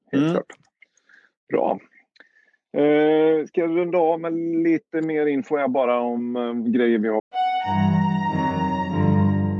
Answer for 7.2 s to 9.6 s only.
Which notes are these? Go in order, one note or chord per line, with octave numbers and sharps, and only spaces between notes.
F#5
G2 E3 A#5
F2 C3 D#3 F#3
G2 D3 F3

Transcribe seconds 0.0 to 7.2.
Helt mm. klart. Bra. Eh, ska jag runda av med lite mer info bara om um, grejer vi har